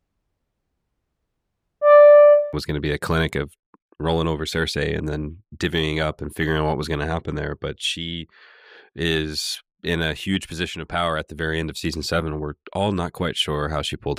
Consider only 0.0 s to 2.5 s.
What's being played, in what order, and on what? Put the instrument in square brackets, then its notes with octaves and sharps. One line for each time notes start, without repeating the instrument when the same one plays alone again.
[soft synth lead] D5